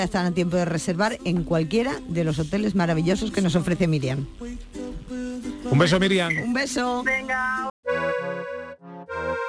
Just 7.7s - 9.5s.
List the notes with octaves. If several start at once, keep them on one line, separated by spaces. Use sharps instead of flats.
E2 B4 C#5
C#3 F3
E2
C#3 F3
E2 A#4 C5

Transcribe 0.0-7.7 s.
están a tiempo de reservar en cualquiera de los hoteles maravillosos que nos ofrece Miriam. Un beso Miriam. Un beso. Venga,